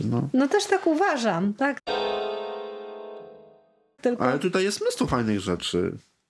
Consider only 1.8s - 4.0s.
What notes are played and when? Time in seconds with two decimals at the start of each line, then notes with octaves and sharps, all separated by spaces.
1.87 G#3 A3 B3 C4 D#4 F4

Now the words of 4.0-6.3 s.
Tylko Ale tutaj jest mnóstwo fajnych rzeczy.